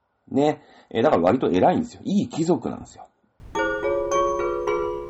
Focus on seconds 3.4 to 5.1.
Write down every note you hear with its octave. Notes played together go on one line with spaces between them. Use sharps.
E4 G#4 C5 D6
F4 G#4 C#5
F4 G#4 C#5 C#6
F4 G#4 B4
F4 G#4 B4 C6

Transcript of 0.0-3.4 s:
ね、えー、だから割と偉いんですよ。いい貴族なんですよ。